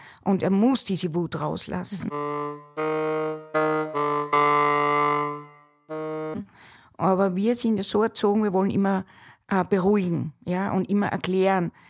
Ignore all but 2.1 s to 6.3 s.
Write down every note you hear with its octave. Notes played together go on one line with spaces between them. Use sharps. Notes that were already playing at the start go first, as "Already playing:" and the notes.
Already playing: D3
D#3
D#3
D3
D3
D#3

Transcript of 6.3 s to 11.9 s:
Mhm. Aber wir sind ja so erzogen, wir wollen immer äh, beruhigen, ja, und immer erklären.